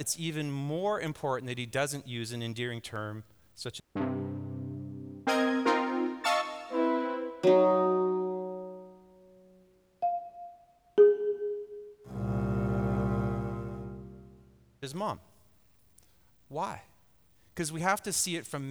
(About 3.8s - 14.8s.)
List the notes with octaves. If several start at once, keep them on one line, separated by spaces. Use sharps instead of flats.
G2 C3
C4 A#4 D#5 G#6
C4 D#4 F4 A#4
D#5 F5 A5 C#6 E6 A6
C4 E4 B4
F#3 D#4
F5
G#4
C2 A#2